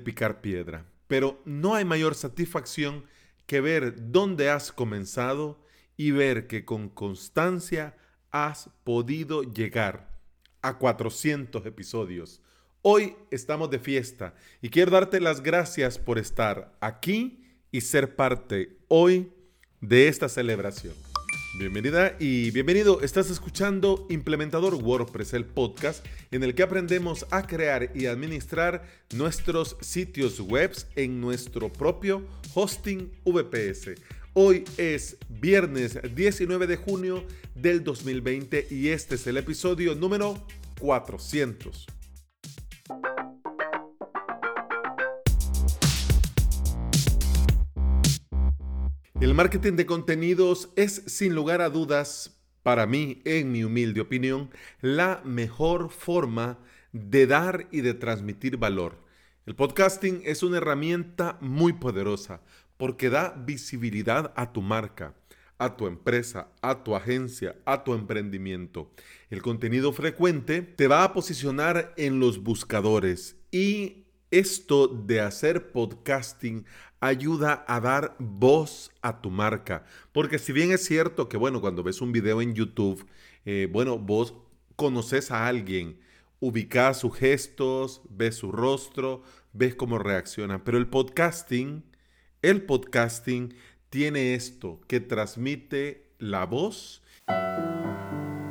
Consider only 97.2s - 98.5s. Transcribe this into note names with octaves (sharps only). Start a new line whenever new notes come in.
F#2 E5 F#5
E3
G2
D3